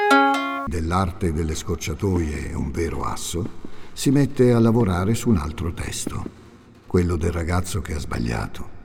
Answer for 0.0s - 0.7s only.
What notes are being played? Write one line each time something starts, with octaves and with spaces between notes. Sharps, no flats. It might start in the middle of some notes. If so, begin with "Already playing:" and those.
Already playing: G#4
C#4
F4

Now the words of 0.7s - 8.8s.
dell'arte delle scorciatoie è un vero asso, si mette a lavorare su un altro testo, quello del ragazzo che ha sbagliato,